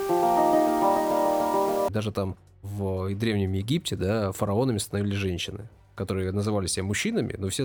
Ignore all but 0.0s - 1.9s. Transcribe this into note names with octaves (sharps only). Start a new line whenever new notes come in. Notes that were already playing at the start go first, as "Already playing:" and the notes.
Already playing: G4
F3
A#3
D#4
D#4
A#3
G3
D#4
A#3
A#3
A#3
G3
A#3